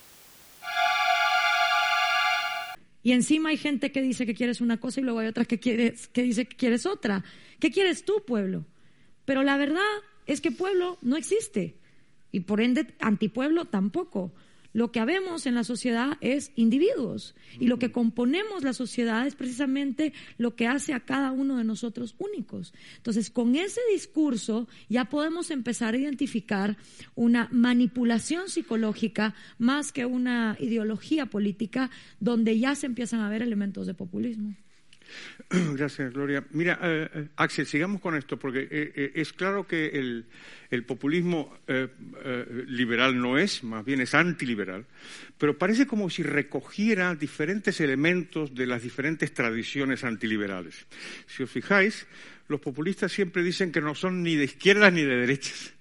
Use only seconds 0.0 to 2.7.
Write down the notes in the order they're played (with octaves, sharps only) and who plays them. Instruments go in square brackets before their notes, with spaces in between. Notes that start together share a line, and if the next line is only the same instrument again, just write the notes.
[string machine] F5 F#5 G#5 D6 F6